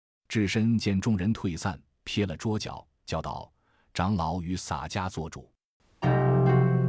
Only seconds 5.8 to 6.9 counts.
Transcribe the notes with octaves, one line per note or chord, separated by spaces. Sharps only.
F1 B1 C3 G4 A#5
C4 F#4